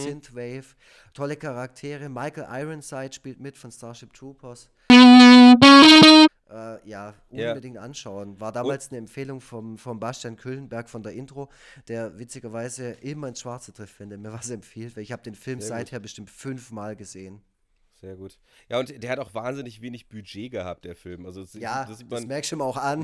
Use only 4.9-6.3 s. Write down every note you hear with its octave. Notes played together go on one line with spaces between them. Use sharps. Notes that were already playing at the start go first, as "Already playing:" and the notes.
Already playing: B3
C#4
D#4
D#4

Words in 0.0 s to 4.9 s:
Synthwave, tolle Charaktere. Michael Ironside spielt mit von Starship Troopers.